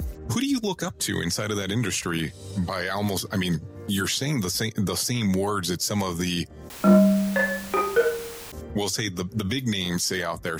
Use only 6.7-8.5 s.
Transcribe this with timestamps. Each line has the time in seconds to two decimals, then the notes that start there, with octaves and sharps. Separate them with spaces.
6.84 G3
7.36 C#5
7.74 G4
7.96 A#4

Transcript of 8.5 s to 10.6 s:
we'll say the the big names say out there.